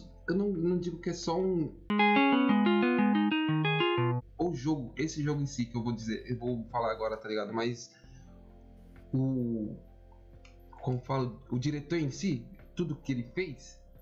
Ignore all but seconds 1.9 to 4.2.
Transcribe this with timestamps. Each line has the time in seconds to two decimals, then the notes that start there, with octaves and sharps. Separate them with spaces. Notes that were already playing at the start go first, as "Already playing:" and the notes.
Already playing: G#3
1.99 G#4
2.16 C#4
2.32 B3
2.49 G#3
2.66 F4
2.83 B3
2.99 G#3
3.15 D#4
3.31 D#4
3.48 D#3
3.65 G#4
3.80 F4
3.98 B2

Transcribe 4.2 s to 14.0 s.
o jogo, esse jogo em si que eu vou dizer, eu vou falar agora, tá ligado? Mas o como falo, o diretor em si, tudo que ele fez,